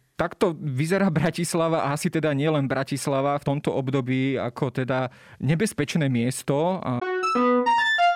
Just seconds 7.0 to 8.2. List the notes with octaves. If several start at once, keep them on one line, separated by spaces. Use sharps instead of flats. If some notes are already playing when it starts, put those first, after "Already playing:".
F#4
E6
B3
A#5
A6
F5